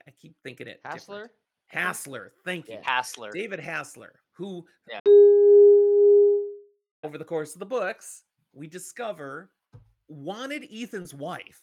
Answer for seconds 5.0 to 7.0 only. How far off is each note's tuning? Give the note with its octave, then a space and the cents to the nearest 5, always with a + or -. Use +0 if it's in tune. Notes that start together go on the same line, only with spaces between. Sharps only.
G#4 -30